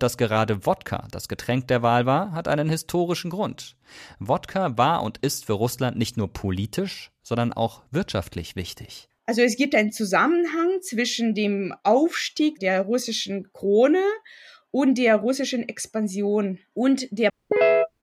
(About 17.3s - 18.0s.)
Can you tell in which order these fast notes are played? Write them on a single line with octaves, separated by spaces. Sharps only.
G#4 B4 E5